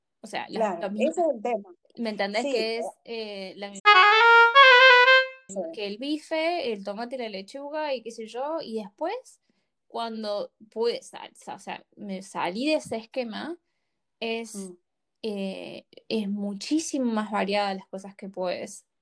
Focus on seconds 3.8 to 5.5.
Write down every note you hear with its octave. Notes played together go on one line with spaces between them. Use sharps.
G#4
F#4
G#4
A4
A#4
C#5
C5
B4
C5
B4
C5